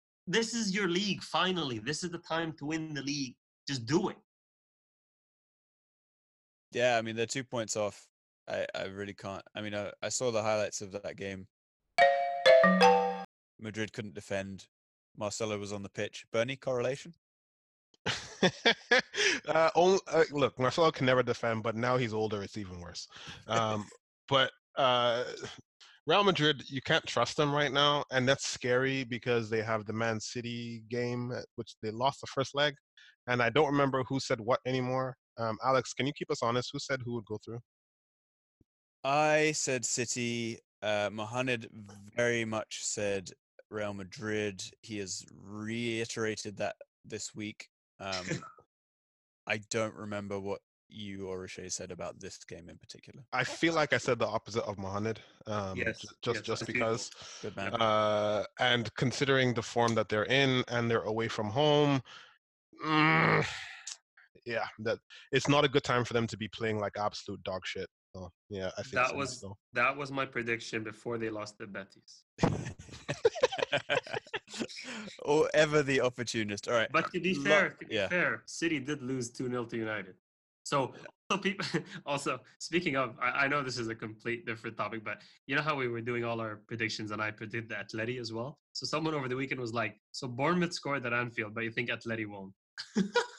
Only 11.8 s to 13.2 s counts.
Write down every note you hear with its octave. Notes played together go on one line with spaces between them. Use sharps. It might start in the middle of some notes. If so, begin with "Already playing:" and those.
C#5 F5
C5 D#5 E5
F#3
B4 G5 A5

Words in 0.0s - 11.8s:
this is your league finally this is the time to win the league just do it yeah i mean they're two points off i i really can't i mean i, I saw the highlights of that game